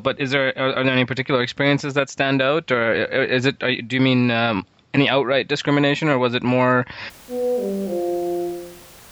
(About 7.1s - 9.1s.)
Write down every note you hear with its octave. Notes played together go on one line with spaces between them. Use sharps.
B3
G3
F3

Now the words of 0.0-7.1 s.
But is there are, are there any particular experiences that stand out, or uh, is it? do you mean um, any outright discrimination, or was it more